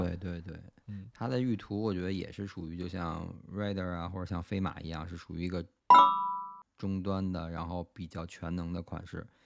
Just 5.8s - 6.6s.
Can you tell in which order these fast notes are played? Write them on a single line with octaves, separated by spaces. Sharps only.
B5 E6 D6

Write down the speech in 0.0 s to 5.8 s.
对对对，嗯，它的玉图我觉得也是属于就像 Rider 啊或者像飞马一样，是属于一个